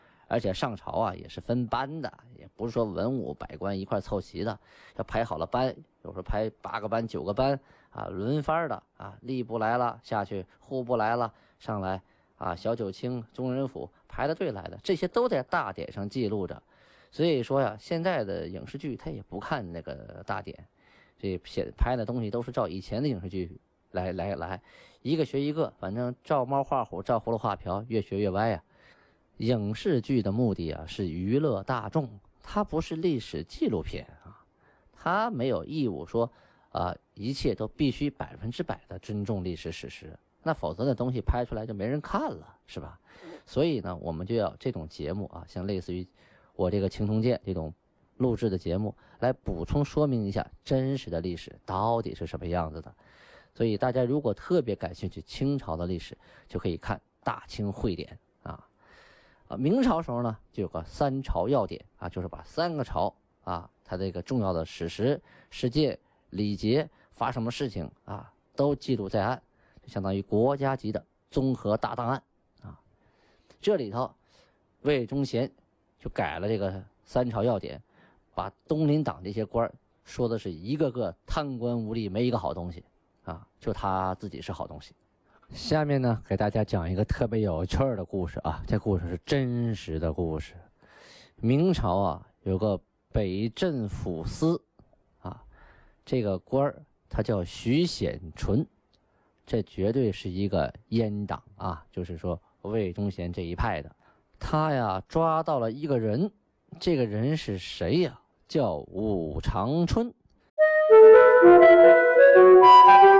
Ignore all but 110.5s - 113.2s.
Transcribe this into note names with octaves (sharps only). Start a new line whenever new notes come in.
D#5
A4
B4
F4
E5
B4
C#5
F#4
B5
G5
G4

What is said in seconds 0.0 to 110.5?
而且上朝啊也是分班的，也不是说文武百官一块凑齐的，要排好了班，有时候排八个班、九个班啊，轮番的啊，吏部来了下去，户部来了上来啊，小九卿、中人府排着队来的，这些都在大典上记录着。所以说呀，现在的影视剧他也不看那个大典，这写拍的东西都是照以前的影视剧。来来来，一个学一个，反正照猫画虎，照葫芦画瓢，越学越歪呀。影视剧的目的啊是娱乐大众，它不是历史纪录片啊，他没有义务说啊一切都必须百分之百的尊重历史史实，那否则那东西拍出来就没人看了，是吧？所以呢，我们就要这种节目啊，像类似于我这个青铜剑这种录制的节目，来补充说明一下真实的历史到底是什么样子的。所以大家如果特别感兴趣清朝的历史，就可以看《大清会典》啊。啊，明朝时候呢，就有个三朝要典啊，就是把三个朝啊，他这个重要的史实、事件、礼节、发什么事情啊，都记录在案，就相当于国家级的综合大档案啊。这里头，魏忠贤就改了这个三朝要典，把东林党这些官说的是一个个贪官污吏，没一个好东西。啊，就他自己是好东西。下面呢，给大家讲一个特别有趣的故事啊，这故事是真实的故事。明朝啊，有个北镇抚司啊，这个官儿他叫徐显纯，这绝对是一个阉党啊，就是说魏忠贤这一派的。他呀抓到了一个人，这个人是谁呀？叫武长春，